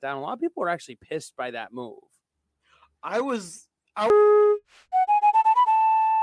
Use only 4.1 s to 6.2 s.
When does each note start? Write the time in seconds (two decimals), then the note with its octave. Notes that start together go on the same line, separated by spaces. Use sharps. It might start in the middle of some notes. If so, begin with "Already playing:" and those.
Already playing: G#4
4.93 F#5
5.08 G#5
5.22 G#5
5.34 A5
5.45 A5
5.56 B5
5.67 A5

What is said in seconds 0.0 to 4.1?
down. A lot of people were actually pissed by that move. I was I